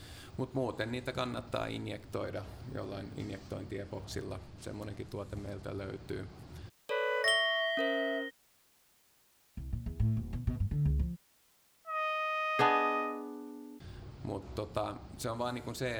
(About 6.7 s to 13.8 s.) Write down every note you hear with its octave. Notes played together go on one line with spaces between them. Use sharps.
A4 B4 C#5 D5
E5 C#6 A#6 G7
C#4 A#4 C5
C2
A#2
E2
A2
D#1
B2
B2
G2
D3
C#2
F3
D#5
B3 D4 G#4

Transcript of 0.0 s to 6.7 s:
Mutta muuten niitä kannattaa injektoida jollain injektointiepoksilla, semmoinenkin tuote meiltä löytyy.